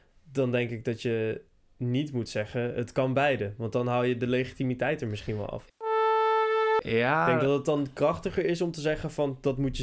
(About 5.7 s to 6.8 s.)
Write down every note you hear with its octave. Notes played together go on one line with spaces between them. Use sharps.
A4